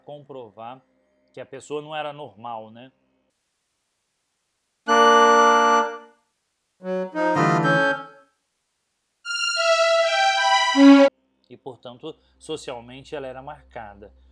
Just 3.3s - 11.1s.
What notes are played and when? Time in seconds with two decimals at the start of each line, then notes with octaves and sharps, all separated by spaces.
4.88 A#3 D4 F#6
6.82 F#3
7.15 F3 D#4
7.35 D3 E3 G3 A3 F4 D#5
7.64 C#4 A4 G6
9.23 F6
9.55 E5
10.01 G5
10.35 B5
10.74 C#4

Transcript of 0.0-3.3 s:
comprovar que a pessoa não era normal, né?